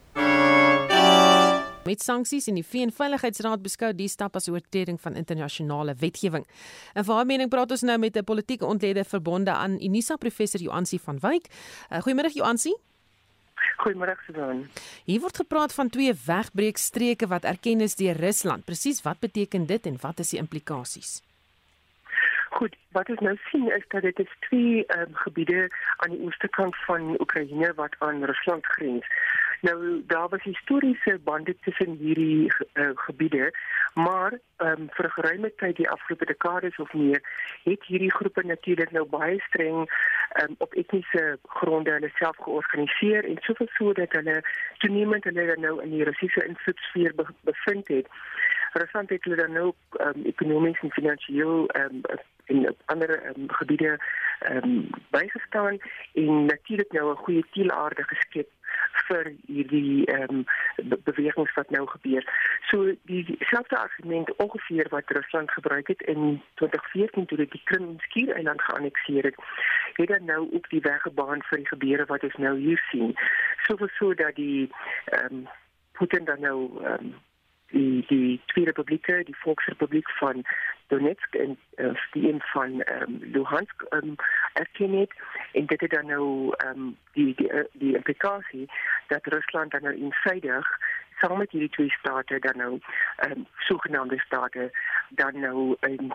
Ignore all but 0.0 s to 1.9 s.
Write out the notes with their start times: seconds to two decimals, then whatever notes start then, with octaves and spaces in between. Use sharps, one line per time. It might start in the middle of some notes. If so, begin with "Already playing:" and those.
0.15 C#3 G3 D4 A4 C#5
0.89 F#3 C#4 E4 G4 D5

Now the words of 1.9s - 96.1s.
met sanksies en die VN Veiligheidsraad beskou die stap as oortreding van internasionale wetgewing. En vir haar mening praat ons nou met 'n politieke ontlede verbonde aan Unisa professor Joansi van Wyk. Uh, Goeiemôre Joansi. Goeiemôre Susan. Hier word gepraat van twee wegbreekstreke wat erken is deur Rusland. Presies wat beteken dit en wat is die implikasies? Goed, wat ons nou sien is dat dit is twee um, gebiede aan die ooste kant van Oekraïne wat aan Rusland grens. Nou daar was historiese bande tussen hierdie uh, gebiede, maar um, vir geruime tyd die afgelope dekades of meer het hierdie groepe natuurlik nou baie streng um, op etniese gronde hulle self georganiseer en soveel so dat hulle toenemend hulle nou in die Russiese invloedssfeer be bevind het. Rusland het hulle dan nou um, ekonomies en finansiëel um, in ander um, gebiede um, bygestaan en natuurlik nou 'n goeie teelaarde geskep vir hierdie ehm um, bewegings wat nou gebeur. So dieselfde argument ongeveer wat Rusland gebruik het in 2014 toe dit die Krim skiereiland geannekteer het, het dan nou ook die weg gebaan vir die gebeure wat ons nou hier sien. Soveel so dat die ehm um, Putin dan nou ehm um, die die Tweede Republiek, die Volksrepubliek van Donetsk en uh, die een van um, Luhansk um, erken het. En dit het dan nou um, die die uh, die implikasie dat Rusland dan nou insydig saam met hierdie twee state dan nou um, sogenaamde state dan nou 'n